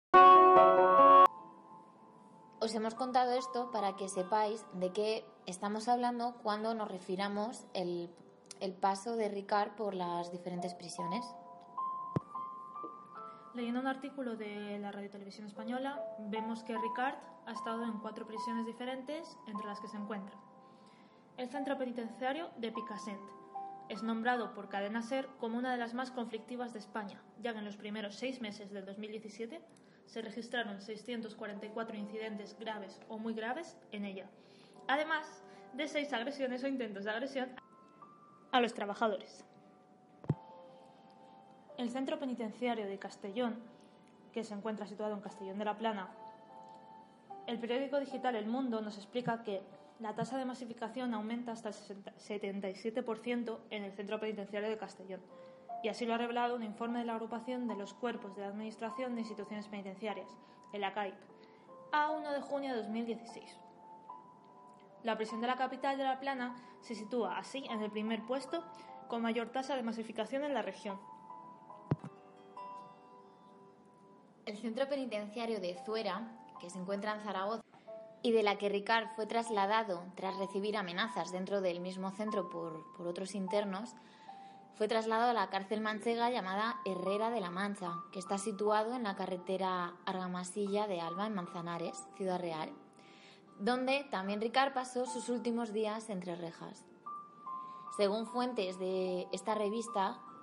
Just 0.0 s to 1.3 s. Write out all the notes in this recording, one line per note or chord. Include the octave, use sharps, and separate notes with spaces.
C#4 F#4
E4
F#3 E5
F#3
C#4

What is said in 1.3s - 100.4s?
Os hemos contado esto para que sepáis de qué estamos hablando cuando nos refiramos el, el paso de Ricard por las diferentes prisiones. Leyendo un artículo de la Radio Televisión Española, vemos que Ricard ha estado en cuatro prisiones diferentes, entre las que se encuentra el centro penitenciario de Picassent. Es nombrado por Cadena Ser como una de las más conflictivas de España, ya que en los primeros seis meses del 2017 se registraron 644 incidentes graves o muy graves en ella, además de seis agresiones o intentos de agresión a los trabajadores. El centro penitenciario de Castellón, que se encuentra situado en Castellón de la Plana, el periódico digital El Mundo nos explica que la tasa de masificación aumenta hasta el 77% en el centro penitenciario de Castellón, y así lo ha revelado un informe de la agrupación de los cuerpos de Administración de Instituciones Penitenciarias, el ACAIP, a 1 de junio de 2016. La prisión de la capital de La Plana se sitúa así en el primer puesto con mayor tasa de masificación en la región. El centro penitenciario de Zuera, que se encuentra en Zaragoza, y de la que Ricard fue trasladado tras recibir amenazas dentro del mismo centro por, por otros internos, fue trasladado a la cárcel manchega llamada Herrera de la Mancha, que está situado en la carretera Argamasilla de Alba, en Manzanares, Ciudad Real, donde también Ricard pasó sus últimos días entre rejas. Según fuentes de esta revista,